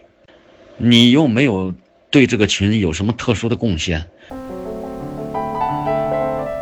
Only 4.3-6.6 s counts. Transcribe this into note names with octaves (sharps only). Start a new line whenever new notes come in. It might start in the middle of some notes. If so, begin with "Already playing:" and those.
C4
F#3
A3
C4
D3
A3
A3 G5 B5
A3 B5
F#5 A5
D3
A3 E5 G5
D3
C5 E5
C4
D5
E5